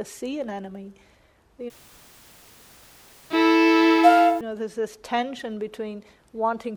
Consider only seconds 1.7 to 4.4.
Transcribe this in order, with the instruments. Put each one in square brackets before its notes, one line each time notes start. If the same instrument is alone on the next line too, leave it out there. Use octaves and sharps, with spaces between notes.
[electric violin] E4 A4
[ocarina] F5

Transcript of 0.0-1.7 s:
sea anemone. You